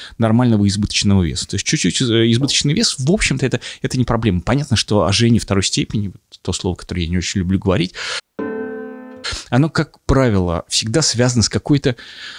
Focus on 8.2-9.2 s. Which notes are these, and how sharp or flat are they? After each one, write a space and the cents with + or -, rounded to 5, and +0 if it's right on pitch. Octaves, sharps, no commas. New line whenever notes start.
A3 +0 C4 -40